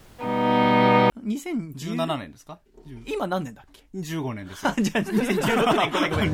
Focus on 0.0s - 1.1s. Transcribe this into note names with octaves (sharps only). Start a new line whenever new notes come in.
B2 G3 B3 D#4